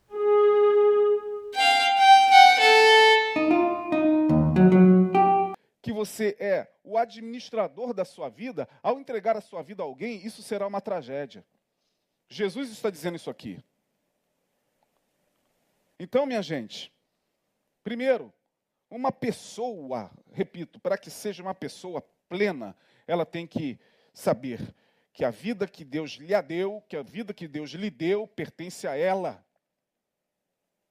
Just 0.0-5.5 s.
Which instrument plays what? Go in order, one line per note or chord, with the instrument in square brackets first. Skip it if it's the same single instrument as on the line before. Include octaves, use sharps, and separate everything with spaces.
[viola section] G#4
[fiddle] F5 G5
G5
F#5 G5
A4
[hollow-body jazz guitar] D#4
F4
D#4
D#2
F#3
F#3
G4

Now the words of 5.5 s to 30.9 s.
que você é o administrador da sua vida, ao entregar a sua vida a alguém, isso será uma tragédia. Jesus está dizendo isso aqui. Então, minha gente, primeiro, uma pessoa, repito, para que seja uma pessoa plena, ela tem que saber que a vida que Deus lhe deu, que a vida que Deus lhe deu, pertence a ela.